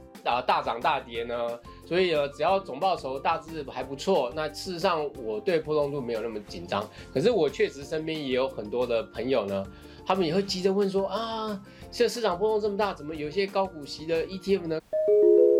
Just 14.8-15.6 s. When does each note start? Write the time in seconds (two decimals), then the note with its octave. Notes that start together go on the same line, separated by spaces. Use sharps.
14.93 D#5
15.08 G#4
15.23 F4
15.38 B4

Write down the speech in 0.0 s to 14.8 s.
啊，大涨大跌呢，所以呃，只要总报酬大致还不错，那事实上我对波动度没有那么紧张。可是我确实身边也有很多的朋友呢，他们也会急着问说啊，现在市场波动这么大，怎么有些高股息的 ETF 呢？